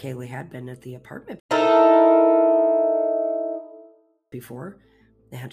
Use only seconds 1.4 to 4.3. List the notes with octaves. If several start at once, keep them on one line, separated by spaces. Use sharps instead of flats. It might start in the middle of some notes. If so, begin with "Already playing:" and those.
D#4 E4 A4 A#4